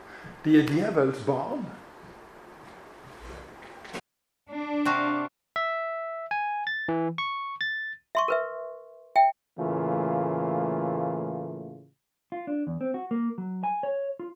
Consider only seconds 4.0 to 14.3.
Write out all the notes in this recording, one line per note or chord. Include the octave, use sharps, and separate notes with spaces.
D4
C3 F#4 F5
E5
G#5
A6
E3
C#6
A6
E5 C6 C#6
A#4 B4 E5
E5 G5
A2 C#3 E3 A3 A#3 F4
F4
D4
E2
C4
F#4
A#3
F#3
G#5
C#5
F4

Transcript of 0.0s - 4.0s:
De er djevelens barn.